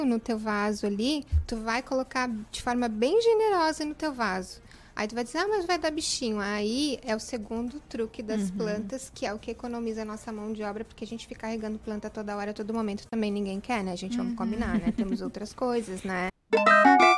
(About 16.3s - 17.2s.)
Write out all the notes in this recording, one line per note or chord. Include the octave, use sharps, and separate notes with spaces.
G#3 A4 A5
D#5 E5 E6 G6
C#4 F#4 F#5 G#5
F4 E5 D6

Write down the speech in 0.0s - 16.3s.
no teu vaso ali, tu vai colocar de forma bem generosa no teu vaso. Aí tu vai dizer, ah, mas vai dar bichinho. Aí é o segundo truque das uhum. plantas, que é o que economiza a nossa mão de obra, porque a gente fica carregando planta toda hora, todo momento também ninguém quer, né? A gente uhum. vamos combinar, né? Temos outras coisas, né?